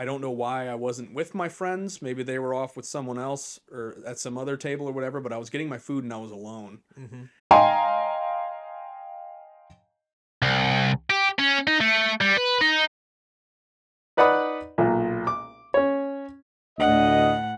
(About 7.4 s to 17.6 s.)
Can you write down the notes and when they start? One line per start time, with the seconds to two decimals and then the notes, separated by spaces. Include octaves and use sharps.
7.51 D#5 F5 G5 G#5 A#5 C6
10.42 C2
11.10 G4
11.39 C#4
11.68 D#4
11.81 A3
12.21 G3
12.37 B4
12.61 D#4
14.17 D#4 B4 D5 F#5 B5 D#6
14.78 B1 A#2
15.27 D6
15.74 C#4 C#5
16.79 D2 A2 D#5 F#5